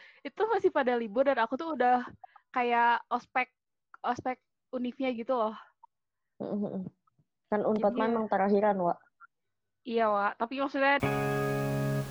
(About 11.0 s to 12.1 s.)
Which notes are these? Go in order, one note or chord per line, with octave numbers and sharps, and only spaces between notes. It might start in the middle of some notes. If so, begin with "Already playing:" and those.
C#3 G#3 F#4 G#4